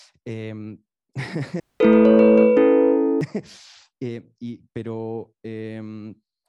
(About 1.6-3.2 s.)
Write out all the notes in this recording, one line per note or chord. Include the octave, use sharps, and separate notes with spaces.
A3 E4 A4 B4
B4
C#5
B4
B4
C#4 E4 A4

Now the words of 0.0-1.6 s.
Em,